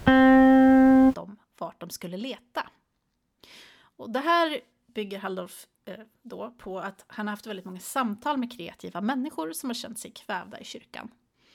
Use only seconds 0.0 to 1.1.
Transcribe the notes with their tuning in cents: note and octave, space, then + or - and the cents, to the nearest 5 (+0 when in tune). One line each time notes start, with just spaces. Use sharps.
C4 +10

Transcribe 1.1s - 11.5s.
dem vart de skulle leta. Och det här bygger Halldorf eh, då på att han har haft väldigt många samtal med kreativa människor som har känt sig kvävda i kyrkan.